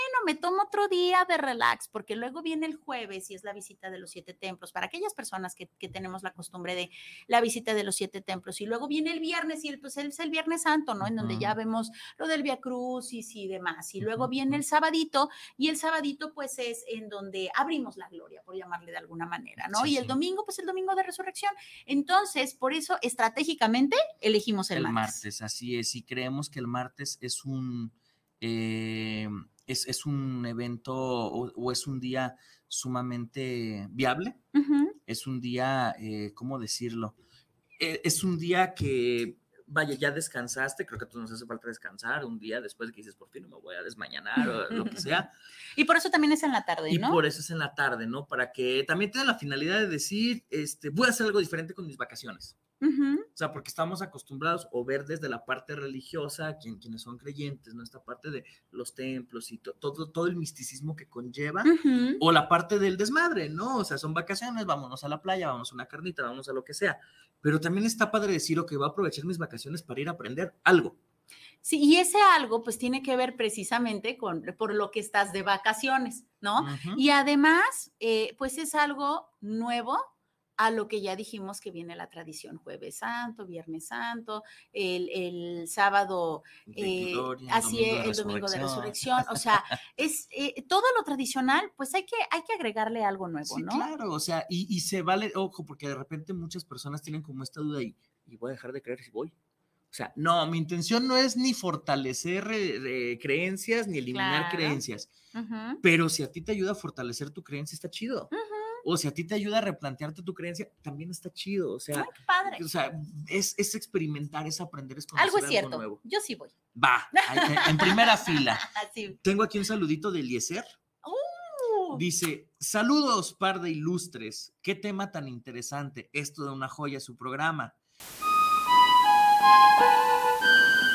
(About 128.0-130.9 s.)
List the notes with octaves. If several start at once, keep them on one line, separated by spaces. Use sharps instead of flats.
D#6
B5
G#5
G#5 C6
B4 A5
F#6 G6